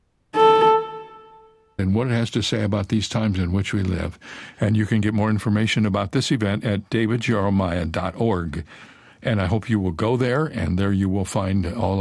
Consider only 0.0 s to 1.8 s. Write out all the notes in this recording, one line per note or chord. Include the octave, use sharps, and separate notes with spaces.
A4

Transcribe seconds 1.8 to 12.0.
and what it has to say about these times in which we live. And you can get more information about this event at davidjeremiah.org. And I hope you will go there, and there you will find all